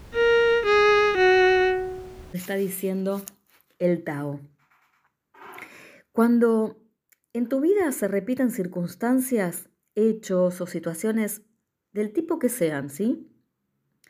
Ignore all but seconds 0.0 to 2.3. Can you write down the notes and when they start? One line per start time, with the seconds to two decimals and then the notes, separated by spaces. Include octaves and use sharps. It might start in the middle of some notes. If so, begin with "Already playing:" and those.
0.14 A#4
0.66 G#4
1.17 F#4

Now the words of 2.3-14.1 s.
está diciendo el Tao. Cuando en tu vida se repiten circunstancias, hechos o situaciones del tipo que sean, ¿sí?